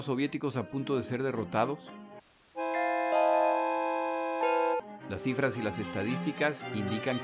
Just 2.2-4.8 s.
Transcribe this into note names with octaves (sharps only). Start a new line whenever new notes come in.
E4 C5 G#5
F5 A6 C7
D#5 F5 A5
A5
B4 A5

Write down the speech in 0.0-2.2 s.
soviéticos a punto de ser derrotados?